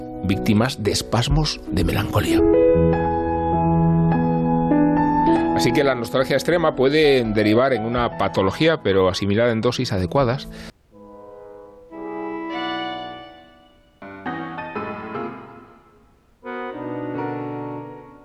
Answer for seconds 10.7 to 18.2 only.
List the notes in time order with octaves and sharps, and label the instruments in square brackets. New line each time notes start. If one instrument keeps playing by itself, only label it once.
[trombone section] G#2 B4
[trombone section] C3 G3 G#4 [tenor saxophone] E4
[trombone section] B1 [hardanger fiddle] D5 F#5
[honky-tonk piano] G2
E3 C#4 F#5 D#6 G6 A#6
D#5 A5 A6 D#7
F#2 A2 G#3 E6 D#7
C3 A#3 F4 G#4 E6
[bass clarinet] B3 [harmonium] F#4 A#4 C5
[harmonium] B2 D4 [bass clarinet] D#4
[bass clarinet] D3 [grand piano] C#4 F#4 A#4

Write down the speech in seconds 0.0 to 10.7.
víctimas de espasmos de melancolía. Así que la nostalgia extrema puede derivar en una patología, pero asimilada en dosis adecuadas,